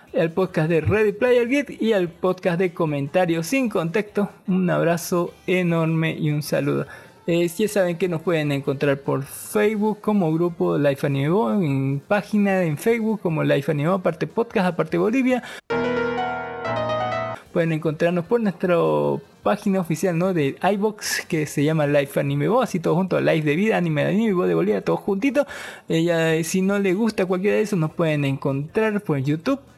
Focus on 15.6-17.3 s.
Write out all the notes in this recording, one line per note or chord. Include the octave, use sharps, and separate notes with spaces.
E2 B2 A#4
B4
A#4
F#5
A#1 A#2 E5
D#5
D#5
F#5
E5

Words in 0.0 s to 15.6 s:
el podcast de Ready Player Get y el podcast de comentarios sin contexto. Un abrazo enorme y un saludo. Eh, ya saben que nos pueden encontrar por Facebook como grupo Life Anime Bo, en página en Facebook como Life Anime Bo, aparte podcast, aparte Bolivia.